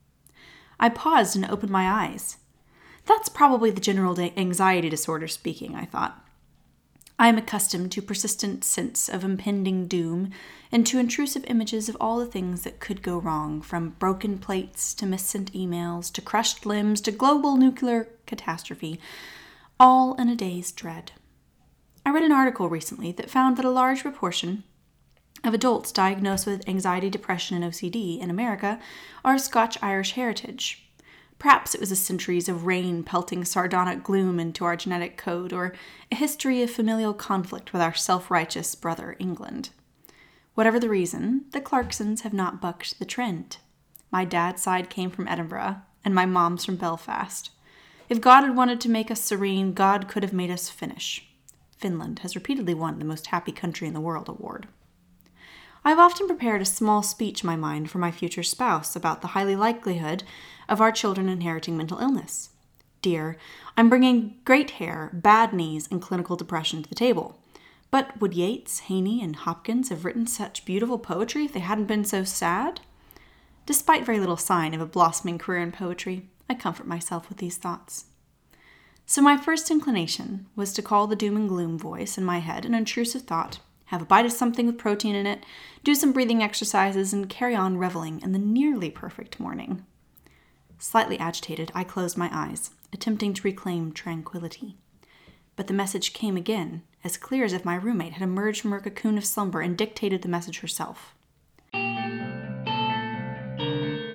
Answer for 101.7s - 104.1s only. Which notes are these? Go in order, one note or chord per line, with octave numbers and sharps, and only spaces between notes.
A#2 G4
A3
C2
C2
A#2 A4
A3
C2
C2
D3 A#4
A3